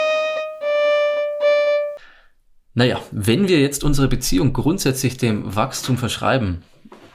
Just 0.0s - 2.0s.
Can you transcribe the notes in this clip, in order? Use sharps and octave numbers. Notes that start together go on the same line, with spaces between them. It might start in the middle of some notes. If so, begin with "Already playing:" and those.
Already playing: D#5
D5
D5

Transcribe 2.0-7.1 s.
Naja, wenn wir jetzt unsere Beziehung grundsätzlich dem Wachstum verschreiben,